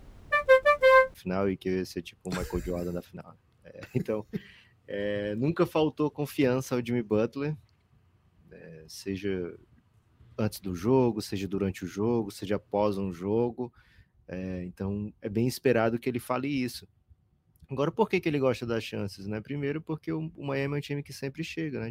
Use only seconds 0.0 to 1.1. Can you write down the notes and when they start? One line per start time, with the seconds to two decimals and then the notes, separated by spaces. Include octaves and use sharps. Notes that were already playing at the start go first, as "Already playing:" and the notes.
0.33 D5
0.49 C5
0.66 D5
0.83 C5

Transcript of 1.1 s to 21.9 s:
final e que eu ia ser tipo o Michael Jordan na final. É, então, é, nunca faltou confiança ao Jimmy Butler, é, seja antes do jogo, seja durante o jogo, seja após um jogo. É, então é bem esperado que ele fale isso. Agora, por que, que ele gosta das chances? Né? Primeiro, porque o, o Miami é um time que sempre chega, né?